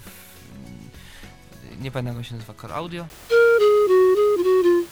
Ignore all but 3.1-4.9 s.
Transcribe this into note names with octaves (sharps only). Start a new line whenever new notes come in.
A#4
G#4
F#4
G#4
F4
F#4
F4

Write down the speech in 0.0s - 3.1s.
W, nie pamiętam jak się nazywa, Core Audio?